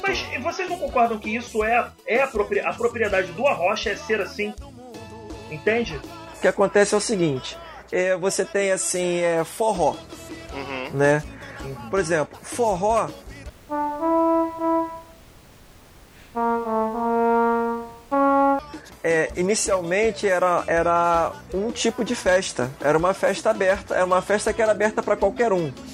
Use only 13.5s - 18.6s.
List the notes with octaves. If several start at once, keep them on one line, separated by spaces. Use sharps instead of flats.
D4
E4
E4
A#3
A3
A#3
C#4